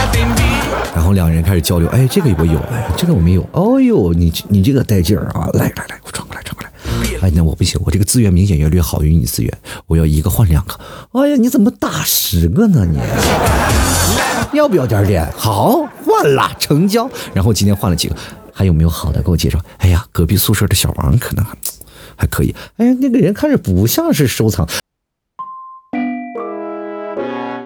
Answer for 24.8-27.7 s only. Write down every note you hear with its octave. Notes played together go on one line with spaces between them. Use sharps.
C6
B3 D4 F5 B6 D7
G#3 E4 A#4 C#6 D6
B2 C#4 F4 G4 G#4 C5 C#5